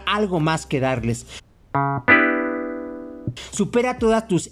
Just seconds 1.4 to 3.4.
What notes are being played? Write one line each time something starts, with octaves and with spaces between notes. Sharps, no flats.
C#3
B3 D4 E4 G4 B4